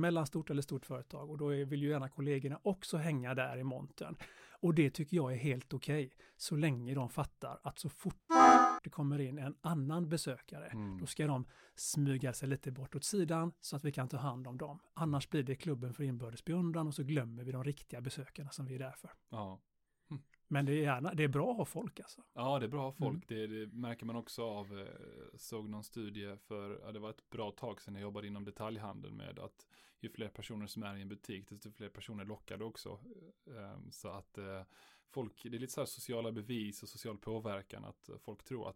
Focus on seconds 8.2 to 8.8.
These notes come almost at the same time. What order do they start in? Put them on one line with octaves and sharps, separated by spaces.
E4 C4 G#4 B3